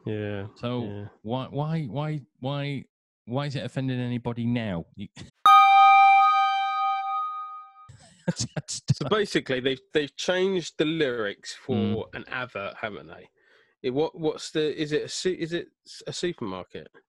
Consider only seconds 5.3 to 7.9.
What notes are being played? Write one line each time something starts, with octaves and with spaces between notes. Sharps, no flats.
G5 D#6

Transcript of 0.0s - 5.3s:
yeah So yeah. why, why, why, why, why is it offending anybody now?